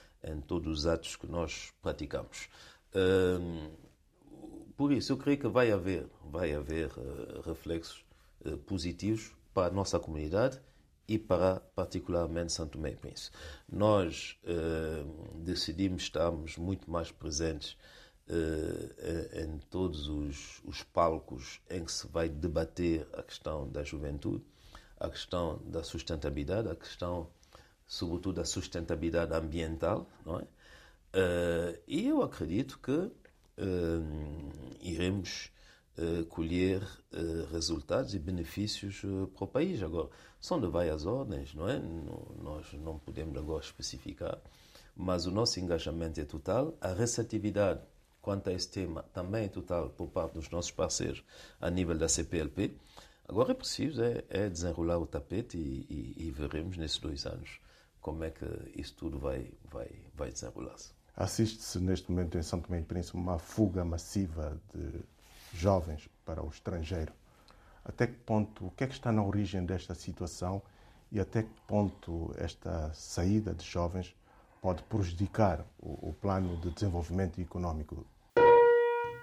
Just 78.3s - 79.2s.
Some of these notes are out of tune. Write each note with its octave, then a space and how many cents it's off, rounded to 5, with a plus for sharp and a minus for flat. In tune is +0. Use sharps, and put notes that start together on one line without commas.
A#4 +35